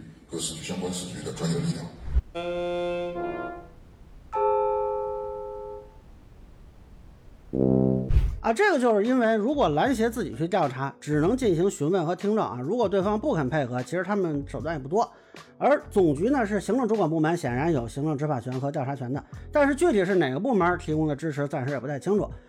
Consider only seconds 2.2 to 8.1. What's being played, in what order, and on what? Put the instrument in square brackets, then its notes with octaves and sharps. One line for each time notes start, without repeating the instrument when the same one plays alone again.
[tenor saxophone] F3
[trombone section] B1 E3 F4
[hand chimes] G#4 C5 G#5 A5 E6
[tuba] C2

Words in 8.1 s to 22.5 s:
啊，这个就是因为，如果篮协自己去调查，只能进行询问和听证啊。如果对方不肯配合，其实他们手段也不多。而总局呢是行政主管部门，显然有行政执法权和调查权的。但是具体是哪个部门提供的支持，暂时也不太清楚。